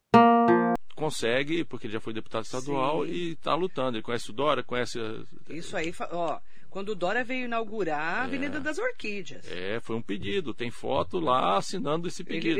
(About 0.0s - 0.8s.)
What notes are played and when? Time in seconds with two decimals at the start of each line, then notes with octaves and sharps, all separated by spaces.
0.14 A#3
0.48 F3